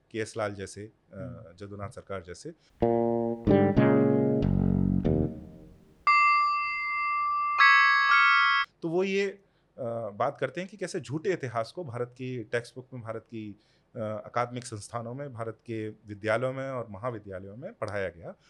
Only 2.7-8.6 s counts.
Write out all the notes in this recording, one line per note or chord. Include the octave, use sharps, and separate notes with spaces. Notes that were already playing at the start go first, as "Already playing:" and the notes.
A#2
G#2 D3 G3
A#2 C#3 G#3
F#1
F1 D#2
D6 C7
C#6 D6 E6 G#6 B6 C#7
D6 F6 C#7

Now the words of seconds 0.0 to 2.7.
के एस लाल जैसे अ, जदुनाथ सरकार जैसे।